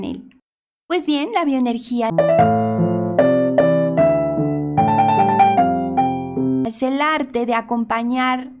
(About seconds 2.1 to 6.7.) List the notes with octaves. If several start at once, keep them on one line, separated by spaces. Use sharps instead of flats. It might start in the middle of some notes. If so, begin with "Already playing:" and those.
Already playing: E3
D5
E5
A2 F5
F3
C3 D5
E3 D5
D2 E5
D3
A2 G5
A5
G5
A5
G3 G5
A5
G5
F2 F5
C3 G5
C3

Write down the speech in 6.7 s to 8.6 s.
es el arte de acompañar